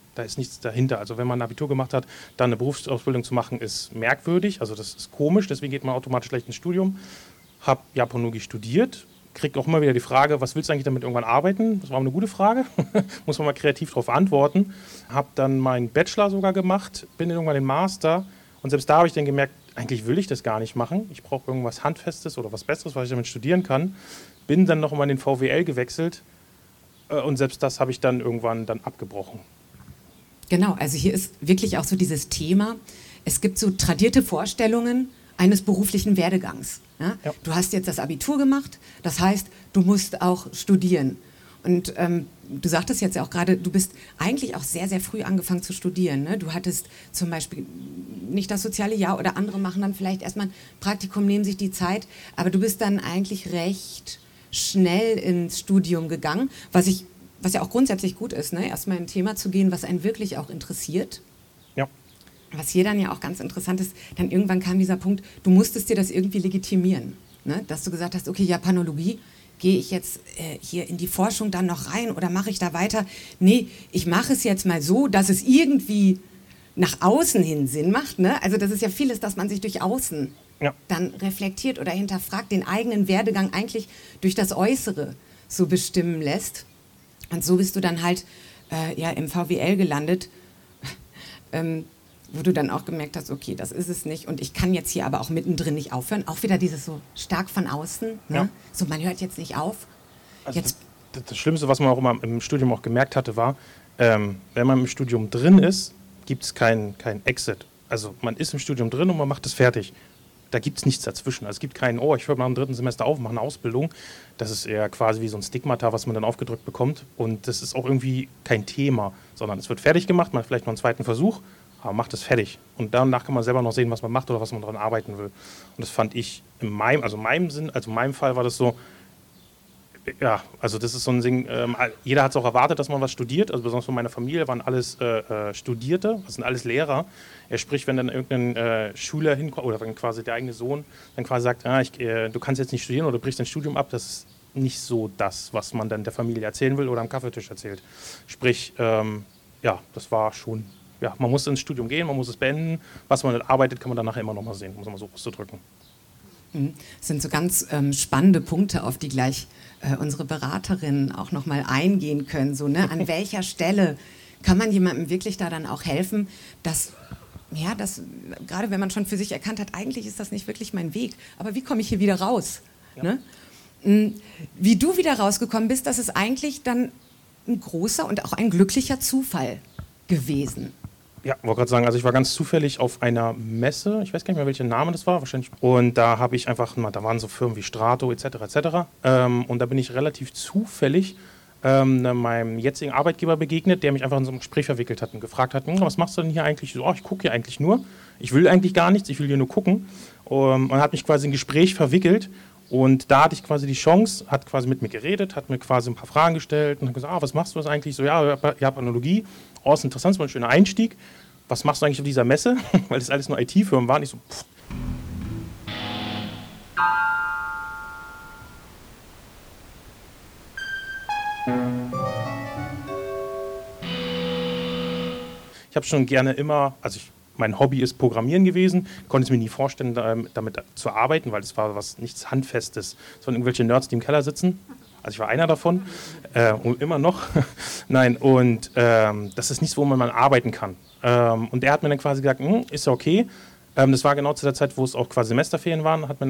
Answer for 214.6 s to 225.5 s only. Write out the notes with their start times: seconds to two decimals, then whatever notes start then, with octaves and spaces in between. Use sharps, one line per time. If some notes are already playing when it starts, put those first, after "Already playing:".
214.70 E1 F2
214.88 E2
215.08 G2
215.21 A1 E4
215.68 E2 G#2
216.77 A5 B5 C#6 D#6 F6 G6
220.57 G6
221.09 G#5
221.47 B2
221.92 A2 C#3 F#3 C5 D6
222.04 A#2 D#5
222.24 C#4 E5
222.43 D5
222.56 G2 C3 D4 F#5
222.87 G4 C#5 E5 C#6
223.82 F2 B3